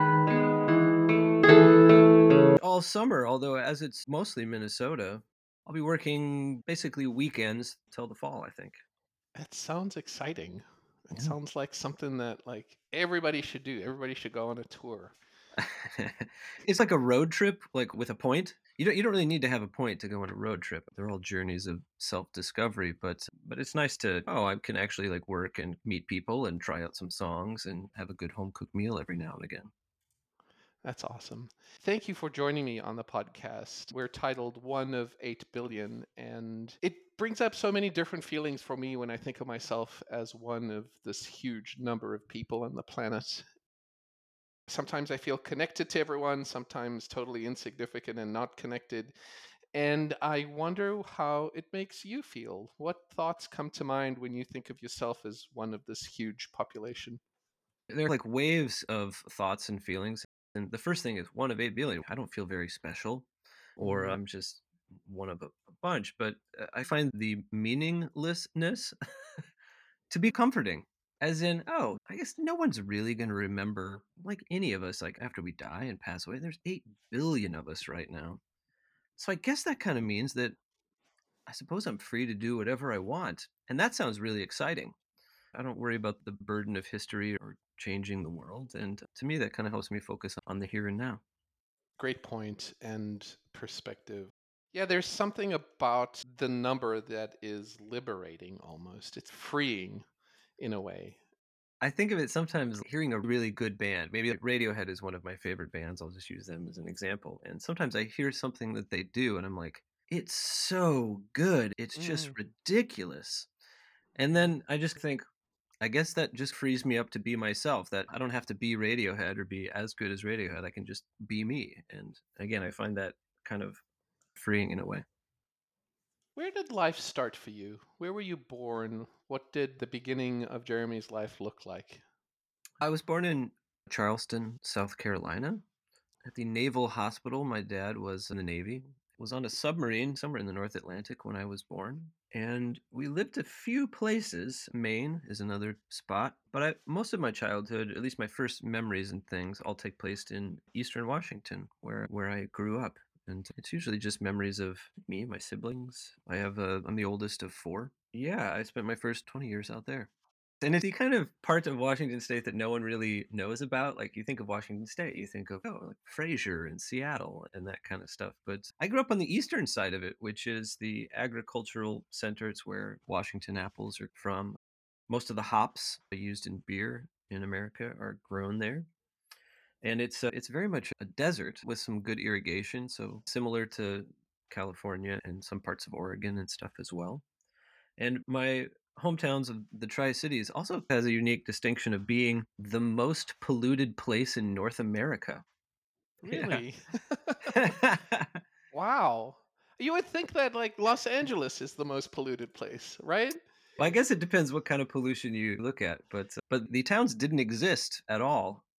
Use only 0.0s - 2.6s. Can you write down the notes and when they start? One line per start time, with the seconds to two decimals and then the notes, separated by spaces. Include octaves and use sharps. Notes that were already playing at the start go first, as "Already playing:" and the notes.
Already playing: D#3 G#3 B4
0.27 G#3 B3
0.68 E3
1.09 A3
1.43 G#4
1.48 E3 A4
1.89 A3
2.30 C#3